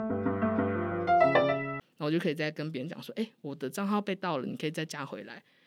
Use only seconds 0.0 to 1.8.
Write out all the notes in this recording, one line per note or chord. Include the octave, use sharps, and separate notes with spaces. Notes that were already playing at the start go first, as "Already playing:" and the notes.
Already playing: A3
G2
G2
A3
G2
F3
F3
F3 F5
C#3 E5
C#3 D5
E5